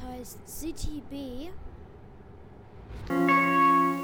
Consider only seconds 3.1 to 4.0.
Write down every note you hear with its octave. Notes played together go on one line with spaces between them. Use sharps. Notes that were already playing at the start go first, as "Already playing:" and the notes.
Already playing: F3 C#4
C#5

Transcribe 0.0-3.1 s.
heißt City B. Ich